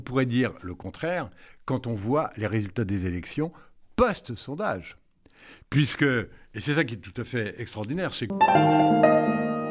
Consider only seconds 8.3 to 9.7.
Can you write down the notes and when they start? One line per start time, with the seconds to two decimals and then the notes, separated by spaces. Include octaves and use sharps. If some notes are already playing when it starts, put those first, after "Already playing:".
Already playing: G3
8.41 A5
8.48 G5
8.55 D#3 F5
8.79 F5
8.90 A#3
9.03 D#5
9.27 A#3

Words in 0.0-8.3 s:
pourrait dire le contraire quand on voit les résultats des élections post-sondage. Puisque, et c'est ça qui est tout à fait extraordinaire, c'est